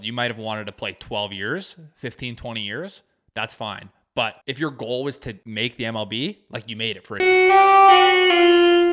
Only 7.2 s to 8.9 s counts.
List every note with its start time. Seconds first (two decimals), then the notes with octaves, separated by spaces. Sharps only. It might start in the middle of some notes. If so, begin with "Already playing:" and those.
Already playing: F#4
7.49 G4
7.90 F#4
8.31 F4